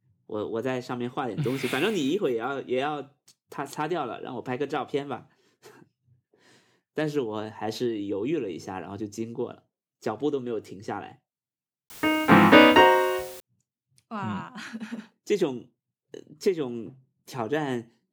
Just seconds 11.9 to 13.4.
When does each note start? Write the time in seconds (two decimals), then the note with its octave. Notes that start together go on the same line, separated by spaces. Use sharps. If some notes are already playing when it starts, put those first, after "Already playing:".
12.03 D#4
12.28 G#2 E3 F3 C4
12.52 B3 C#4 D#4 B4 D5
12.76 F#4 C5 D#5 A#5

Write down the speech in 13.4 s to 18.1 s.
哇，这种呃这种挑战